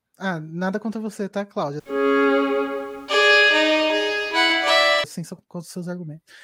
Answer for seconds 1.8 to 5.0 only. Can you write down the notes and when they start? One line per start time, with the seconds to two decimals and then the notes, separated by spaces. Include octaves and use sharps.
1.91 C#4 G#4
3.08 G#4 D5
3.53 D#4
3.92 G#4
4.33 E4 F#5
4.63 D5 E5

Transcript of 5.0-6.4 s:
Assim, só contra os seus argumentos.